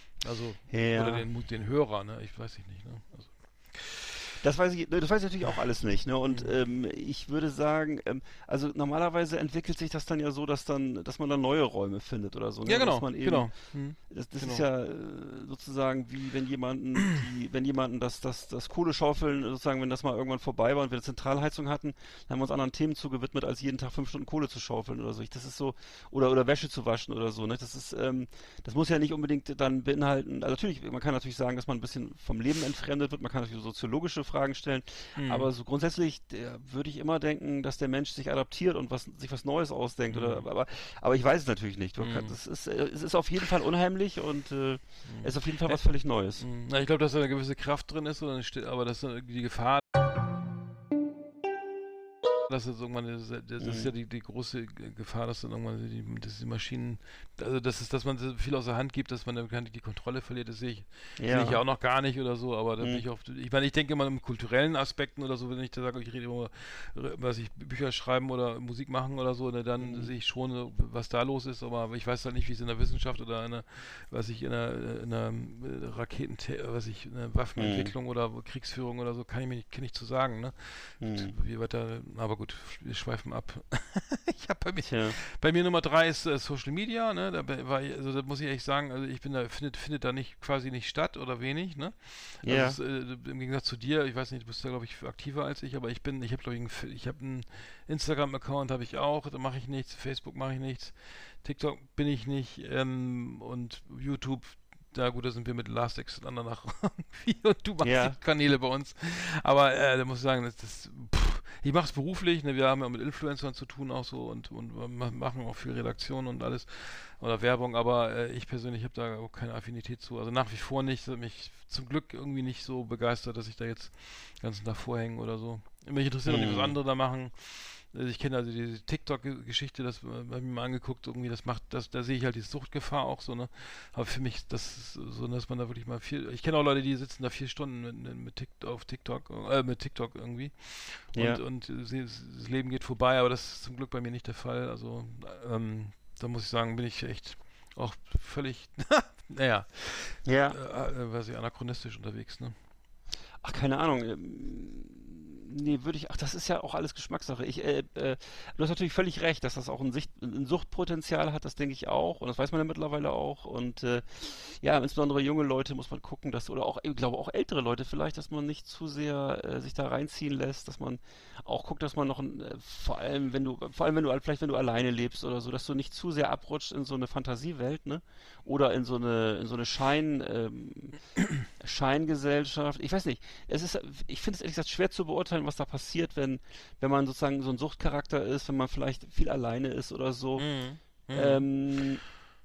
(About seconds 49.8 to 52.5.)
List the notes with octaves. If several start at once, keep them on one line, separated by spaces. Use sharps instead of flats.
G1 C#3 C#5 G5 D6 F#6
A#2 F3
D4
G4 G5
A#4 B4 D#5